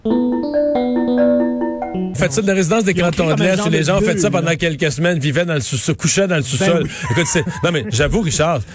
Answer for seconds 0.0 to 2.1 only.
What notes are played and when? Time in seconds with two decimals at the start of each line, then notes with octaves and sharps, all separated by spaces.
0.05 A3
0.10 B3 E4
0.32 E4
0.43 D4
0.54 D5
0.75 B3 F#5
0.96 E4
1.08 B3
1.18 D5
1.40 E4
1.61 E4
1.82 F#5
1.94 F#3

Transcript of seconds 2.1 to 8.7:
fait ça dans la résidence des cantons de l'Est les de gens ont fait ça pendant quelques semaines, vivaient dans le sous se couchaient dans le sous-sol. Écoute, c'est, non mais j'avoue, Richard,